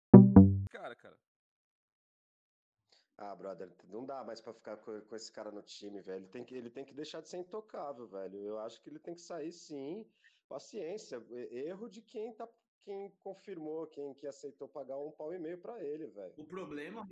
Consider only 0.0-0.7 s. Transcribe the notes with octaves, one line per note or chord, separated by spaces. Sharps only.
B2 G3
G2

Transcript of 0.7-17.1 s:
cara, cara? Ah, brother, não dá mais para ficar com, com, esse cara no time, velho. Ele tem, que, ele tem que deixar de ser intocável, velho. Eu acho que ele tem que sair sim. Paciência. Erro de quem tá. Quem confirmou, quem que aceitou pagar um pau e meio para ele, velho. O problema